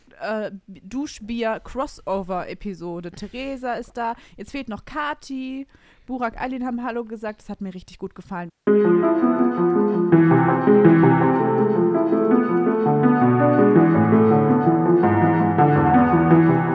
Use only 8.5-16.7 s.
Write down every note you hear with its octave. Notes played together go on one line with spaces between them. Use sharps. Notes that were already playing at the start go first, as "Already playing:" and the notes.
G#3
F3
E4
B3
B3
F3
G#3
F3
E3
C3
C4
G#3
E3
C3
C4
A3
G#3
F3
E4
A3
B3
F3
A3
D3
B3
B2
D4
G#3
E3
A2
A3
D3
B3
E3
F3
G#2
E3
G#2
D3
E2
B3
E3
E3
C3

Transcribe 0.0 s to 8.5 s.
äh. Theresa ist da. Jetzt fehlt noch Kati. Burak, Eileen haben Hallo gesagt. Das hat mir richtig gut gefallen.